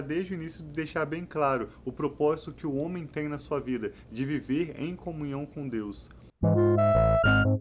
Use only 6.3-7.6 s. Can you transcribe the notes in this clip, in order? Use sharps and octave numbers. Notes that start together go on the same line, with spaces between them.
G#2 E3
F4
E5
A1
G#1 G#2 C4 F6
G#2 C4